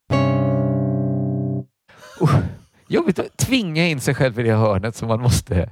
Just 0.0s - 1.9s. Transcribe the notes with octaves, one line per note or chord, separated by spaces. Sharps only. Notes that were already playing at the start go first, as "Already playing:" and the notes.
G2 C3 C#4 C#5